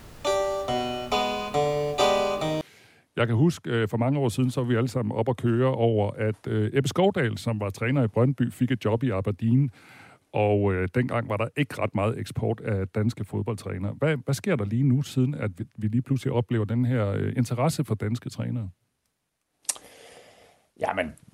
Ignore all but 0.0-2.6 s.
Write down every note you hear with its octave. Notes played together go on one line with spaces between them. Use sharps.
D4 G4
B2
G#3 B3
D3
G#3 B3 D4 G4
D#3